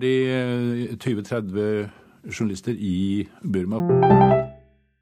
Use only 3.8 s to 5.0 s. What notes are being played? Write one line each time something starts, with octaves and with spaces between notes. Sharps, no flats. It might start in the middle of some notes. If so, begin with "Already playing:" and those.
Already playing: F3
C3
G5
C2 A5
G5
E5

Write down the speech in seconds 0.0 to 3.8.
de 20-30 eh, journalister i Burma